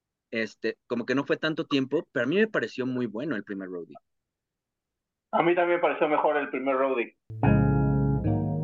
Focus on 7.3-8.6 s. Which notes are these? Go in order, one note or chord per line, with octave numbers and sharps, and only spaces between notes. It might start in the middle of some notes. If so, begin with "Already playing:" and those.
Already playing: A2
B1 A2 C#3 F3 G#3
G#2 D#3 F#3 A#3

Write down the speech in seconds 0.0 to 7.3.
este, como que no fue tanto tiempo, pero a mí me pareció muy bueno el primer Roadie. A mí también me pareció mejor el primer Roddy.